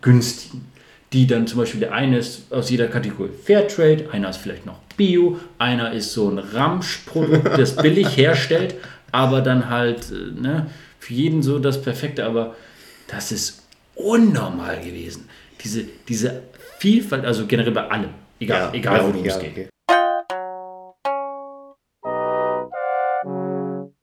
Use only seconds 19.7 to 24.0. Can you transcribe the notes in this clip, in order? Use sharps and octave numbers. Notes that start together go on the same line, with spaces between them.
F4 D#5 F#5 G5
F#3
C#4
B1 B2 G4 B4 D#5 A#5
C5 D5 F5 F#5
C#3 F#3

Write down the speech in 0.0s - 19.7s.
günstigen? Die dann zum Beispiel, der eine ist aus jeder Kategorie Fairtrade, einer ist vielleicht noch Bio, einer ist so ein Ramschprodukt, das billig herstellt, aber dann halt äh, ne, für jeden so das Perfekte, aber das ist unnormal gewesen. Diese, diese Vielfalt, also generell bei allem, egal, Ja, egal ja, worum es geht, okay.